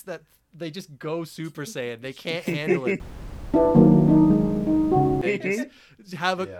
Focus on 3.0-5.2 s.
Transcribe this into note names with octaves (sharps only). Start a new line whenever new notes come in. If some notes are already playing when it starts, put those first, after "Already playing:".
D4 E4 B4
D#3 F#3 A#3
D4 D#4
G#3
D#4
C#3 F#4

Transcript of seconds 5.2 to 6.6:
They just have a Yeah.